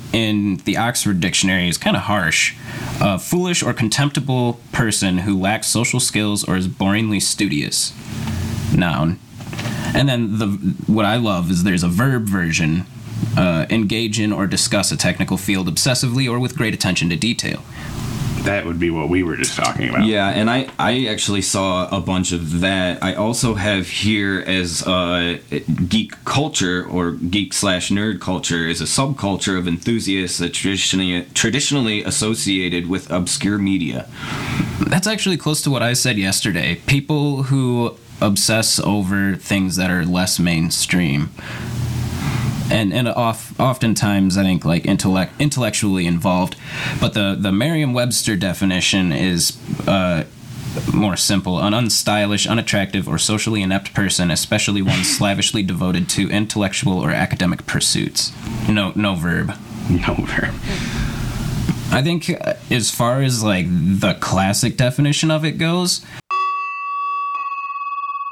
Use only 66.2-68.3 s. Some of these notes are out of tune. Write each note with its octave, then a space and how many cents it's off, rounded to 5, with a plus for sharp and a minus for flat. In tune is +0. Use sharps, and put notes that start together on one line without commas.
C#6 +45
C#6 +15